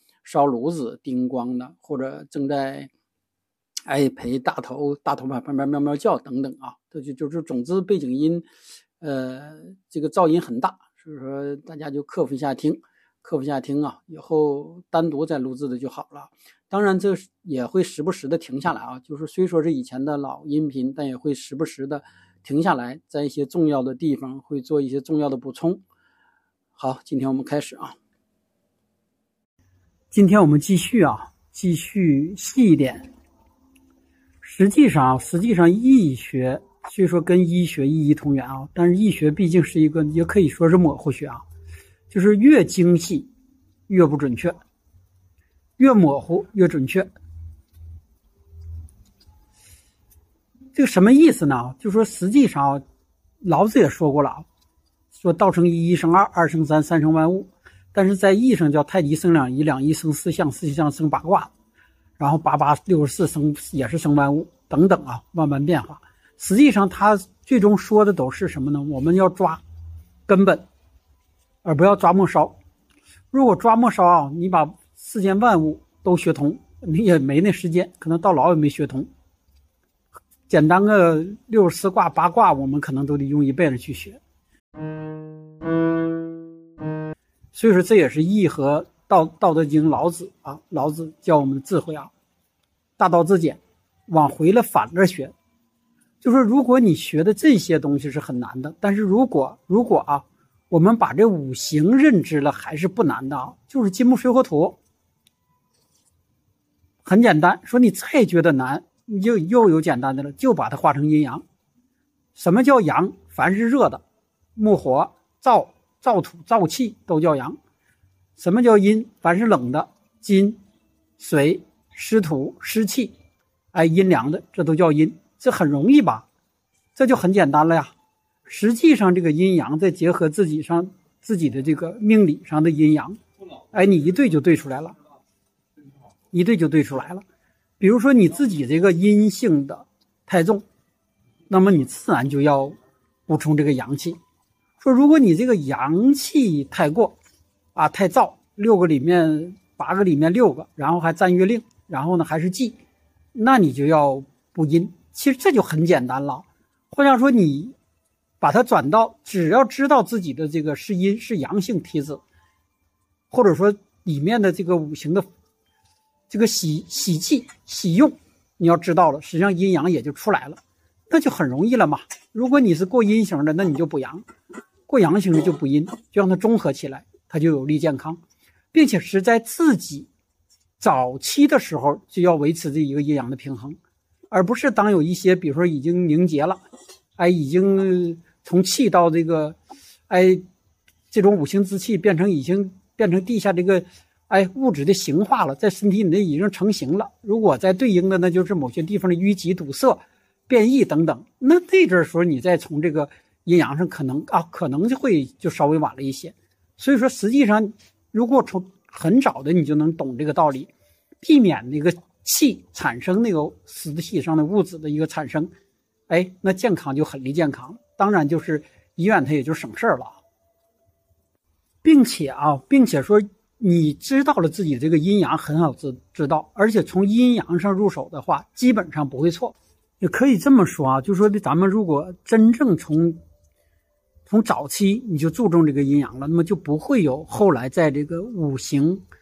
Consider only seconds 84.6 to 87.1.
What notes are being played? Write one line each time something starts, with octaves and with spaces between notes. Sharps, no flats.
D#3
E3
D#3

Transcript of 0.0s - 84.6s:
烧炉子叮咣的，或者正在哎陪大头大头把旁边喵喵叫等等啊，这就就是总之背景音，呃，这个噪音很大，所以说大家就克服一下听。克服下听啊，以后单独再录制的就好了。当然，这也会时不时的停下来啊。就是虽说是以前的老音频，但也会时不时的停下来，在一些重要的地方会做一些重要的补充。好，今天我们开始啊。今天我们继续啊，继续细一点。实际上，实际上易学虽说跟医学一一同源啊，但是易学毕竟是一个，也可以说是模糊学啊，就是越精细越不准确，越模糊越准确。这个什么意思呢？就说实际上，老子也说过了啊，说道生一，一生二，二生三，三生万物。但是在易上叫太极生两仪，两仪生四象，四象生八卦，然后八八六十四生也是生万物等等啊，万般变化。实际上他最终说的都是什么呢？我们要抓根本，而不要抓末梢。如果抓末梢啊，你把世间万物都学通，你也没那时间，可能到老也没学通。简单个六十四卦八卦，我们可能都得用一辈子去学。